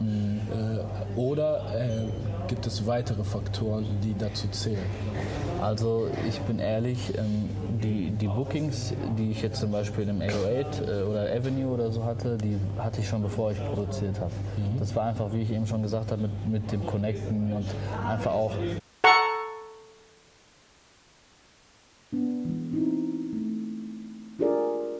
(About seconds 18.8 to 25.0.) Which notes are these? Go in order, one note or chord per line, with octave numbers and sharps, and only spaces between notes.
A4 F#5 A#5 C#6
B3 D4
E3 G#3
C4 D#4 E4
A3
D4 F4 G4 G#4 A#4 D5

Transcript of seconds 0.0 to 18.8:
Mhm. Äh, oder äh, gibt es weitere Faktoren, die dazu zählen? Also ich bin ehrlich, ähm, die, die Bookings, die ich jetzt zum Beispiel im 808 äh, oder Avenue oder so hatte, die hatte ich schon bevor ich produziert habe. Mhm. Das war einfach, wie ich eben schon gesagt habe, mit, mit dem Connecten und einfach auch